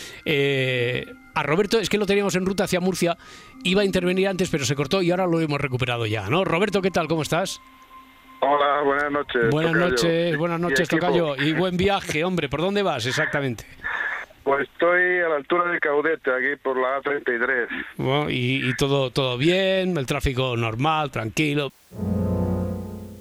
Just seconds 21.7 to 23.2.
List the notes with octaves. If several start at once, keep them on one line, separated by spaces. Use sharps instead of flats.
A#1 F#2 F3 G#3 A3 B3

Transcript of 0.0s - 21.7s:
Eh, a Roberto, es que lo teníamos en ruta hacia Murcia, iba a intervenir antes, pero se cortó y ahora lo hemos recuperado ya, ¿no? Roberto, ¿qué tal? ¿Cómo estás? Hola, buenas noches. Buenas tocayo. noches, buenas noches. Tocayo. Y buen viaje, hombre. ¿Por dónde vas exactamente? Pues estoy a la altura de Caudete, aquí por la A33. Bueno, y, y todo todo bien, el tráfico normal, tranquilo.